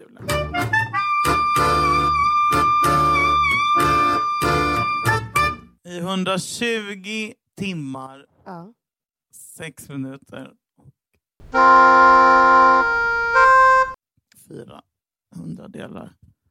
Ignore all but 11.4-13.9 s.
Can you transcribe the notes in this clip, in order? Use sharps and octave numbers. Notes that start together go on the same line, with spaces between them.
C4 F4 A#4
C5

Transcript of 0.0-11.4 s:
Julia. I 120 timmar, Ja. 6 minuter och